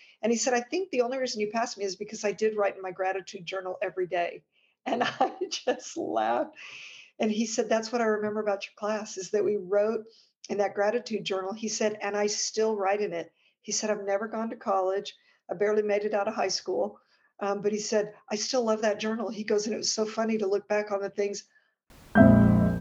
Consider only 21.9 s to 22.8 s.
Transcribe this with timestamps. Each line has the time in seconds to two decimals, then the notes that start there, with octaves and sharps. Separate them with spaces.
22.15 A#1 F2 G#3 E5 G6